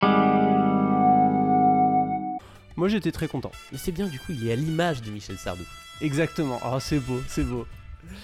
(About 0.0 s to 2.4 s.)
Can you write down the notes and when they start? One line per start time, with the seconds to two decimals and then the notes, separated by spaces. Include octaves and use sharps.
0.03 G#1 G3 G#3 F#5